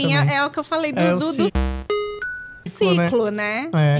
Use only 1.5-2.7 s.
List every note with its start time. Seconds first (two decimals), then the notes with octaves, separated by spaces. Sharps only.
1.55 C2
1.90 G#4
2.22 F#6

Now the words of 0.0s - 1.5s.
sim é, é o que eu falei do, É do- do